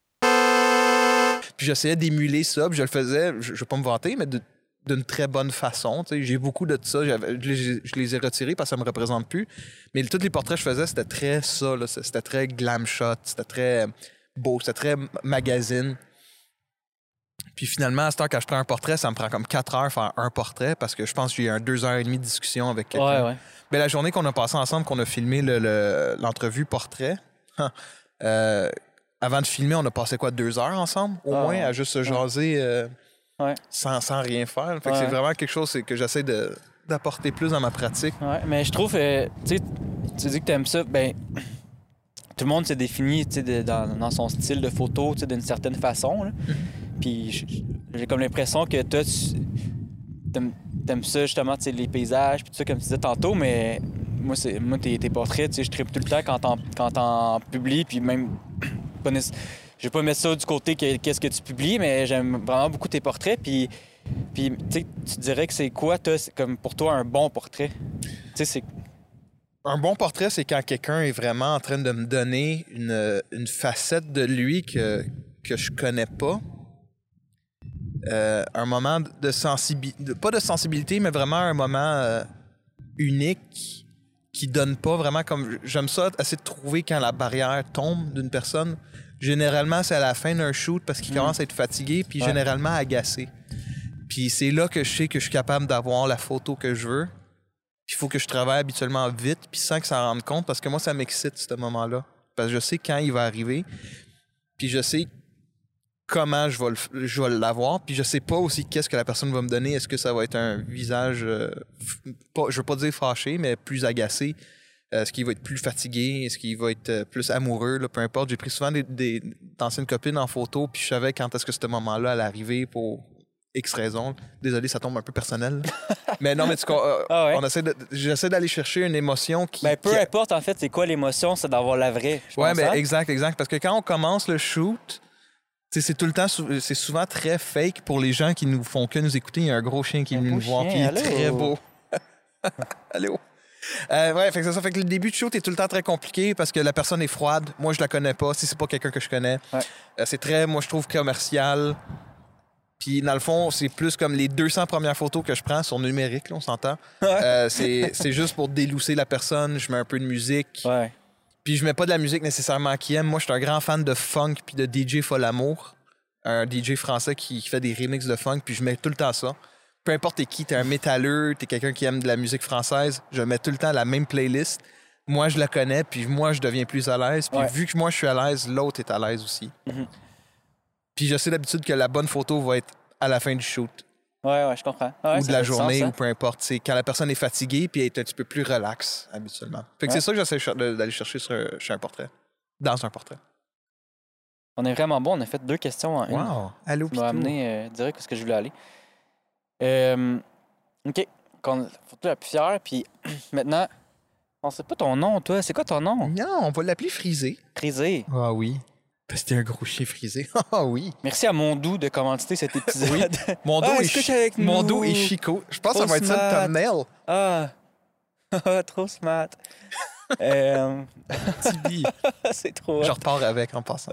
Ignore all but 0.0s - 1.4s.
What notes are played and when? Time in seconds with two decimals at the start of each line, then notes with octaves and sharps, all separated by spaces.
0.22 B3 A4 C5